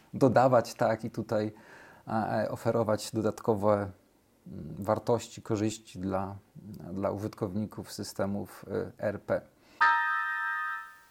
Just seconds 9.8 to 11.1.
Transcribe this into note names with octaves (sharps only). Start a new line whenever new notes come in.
A#5 D#6 E6 G6 A6 A#6